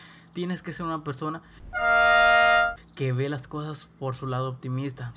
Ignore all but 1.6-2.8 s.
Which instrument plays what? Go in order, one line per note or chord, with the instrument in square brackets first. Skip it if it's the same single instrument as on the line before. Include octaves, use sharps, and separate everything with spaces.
[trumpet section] A#3 D#5 F5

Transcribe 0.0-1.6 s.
Tienes que ser una persona